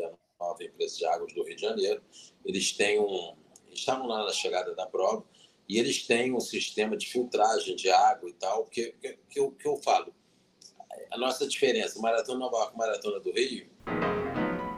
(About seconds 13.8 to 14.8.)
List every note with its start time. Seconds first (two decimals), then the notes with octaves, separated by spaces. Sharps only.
13.87 A#2 D#3 F3 G#3 A#3 B3
14.02 F#2 C#3 G#4 C5 D#5 F5
14.22 C3 F4
14.34 F3 F#3 B3 D#4
14.59 B5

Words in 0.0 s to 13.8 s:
é a nova empresa de águas do Rio de Janeiro. Eles têm um. Estavam lá na chegada da prova e eles têm um sistema de filtragem de água e tal, que, que, que, eu, que eu falo. A nossa diferença, Maratona Nova York Maratona do Rio,